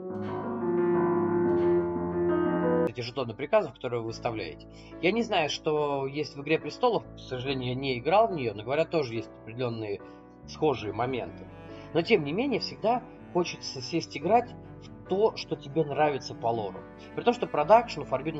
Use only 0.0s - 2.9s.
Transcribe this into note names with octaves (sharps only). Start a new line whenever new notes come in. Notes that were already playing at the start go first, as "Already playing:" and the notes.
Already playing: F#3
G#2
G#1
A#3
F3
F3
G#1
G#2
F3
F2
F3
F3
F2
F3
D#4
F2
B3